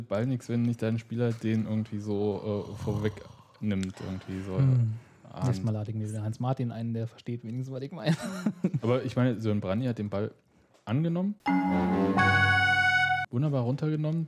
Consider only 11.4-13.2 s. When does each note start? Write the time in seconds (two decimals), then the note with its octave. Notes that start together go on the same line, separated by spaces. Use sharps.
11.46 F#3 C#4 G#5
11.68 F2 A2
11.89 G2
12.17 G2 C#3 F#5 G#6